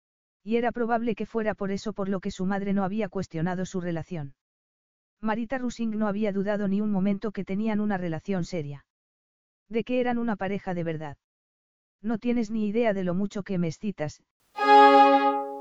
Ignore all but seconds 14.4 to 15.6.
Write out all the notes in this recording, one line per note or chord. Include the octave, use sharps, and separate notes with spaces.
C#4 G#4 G#5